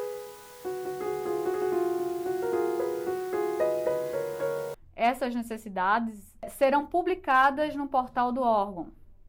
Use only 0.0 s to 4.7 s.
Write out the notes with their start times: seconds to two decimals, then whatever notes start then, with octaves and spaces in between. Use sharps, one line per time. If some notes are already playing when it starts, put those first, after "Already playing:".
Already playing: G#4 B4
0.65 F#4
0.85 F#4
1.01 G#4
1.05 F#4
1.25 F4 G#4
1.45 F#4
1.54 G#4
1.61 F#4
1.72 F4
1.99 F4
2.26 F#4
2.42 A#4
2.52 F4 G#4
2.79 G#4 B4
3.07 F#4
3.33 F4 G#4
3.60 B4 D#5
3.86 B4 D#5
4.13 A#4 C#5
4.40 A#4 C#5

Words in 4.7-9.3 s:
essas necessidades, serão publicadas no portal do órgão.